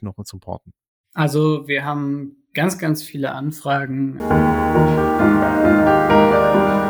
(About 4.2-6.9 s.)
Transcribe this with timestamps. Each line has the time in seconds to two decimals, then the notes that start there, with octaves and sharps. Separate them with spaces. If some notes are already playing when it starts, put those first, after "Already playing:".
Already playing: D#2 G#3 G#4 A#4
4.30 D#2
4.75 D#3 A#4
4.97 G4
5.19 G#2 F4
5.42 D#4
5.64 G#2 F4
5.87 G4
6.09 G#2 A#4
6.31 D5
6.54 G3